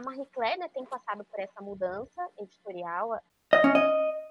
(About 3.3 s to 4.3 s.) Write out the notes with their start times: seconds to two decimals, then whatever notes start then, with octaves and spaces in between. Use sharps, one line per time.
3.53 D#5
3.64 C#4
3.75 D#5